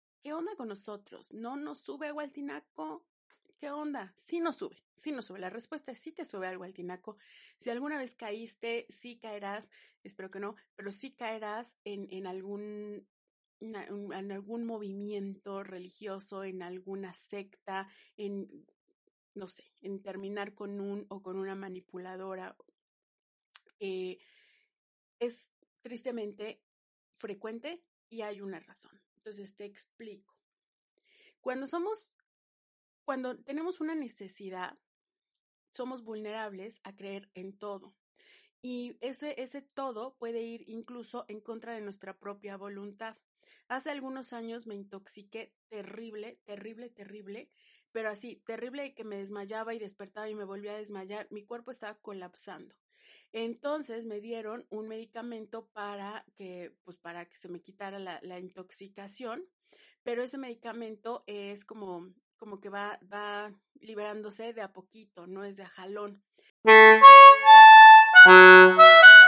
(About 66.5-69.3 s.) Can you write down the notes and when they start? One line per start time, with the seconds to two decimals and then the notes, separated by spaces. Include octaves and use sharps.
66.67 A3
67.03 C#5
67.45 A5
68.15 F#5
68.27 F#3
68.78 E5
69.02 F#5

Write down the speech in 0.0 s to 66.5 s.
¿Qué onda con nosotros? ¿No nos sube agua tinaco? ¿Qué onda? Sí nos sube, sí nos sube. La respuesta es sí te sube algo al tinaco. Si alguna vez caíste, sí caerás, espero que no, pero sí caerás en, en algún en algún movimiento religioso, en alguna secta, en, no sé, en terminar con un o con una manipuladora. Eh, es tristemente frecuente y hay una razón. Entonces te explico. Cuando somos cuando tenemos una necesidad, somos vulnerables a creer en todo. Y ese, ese todo puede ir incluso en contra de nuestra propia voluntad. Hace algunos años me intoxiqué terrible, terrible, terrible, pero así, terrible que me desmayaba y despertaba y me volvía a desmayar. Mi cuerpo estaba colapsando. Entonces me dieron un medicamento para que, pues para que se me quitara la, la intoxicación, pero ese medicamento es como como que va, va liberándose de a poquito, no es de a jalón.